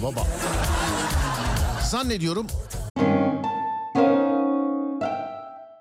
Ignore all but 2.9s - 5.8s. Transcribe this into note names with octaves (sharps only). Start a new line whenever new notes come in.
G2 D#3 C4 C#4
A5
B3 C#4 D#4 A#4 C5 F5
E5 F5 G5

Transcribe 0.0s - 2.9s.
baba. Zannediyorum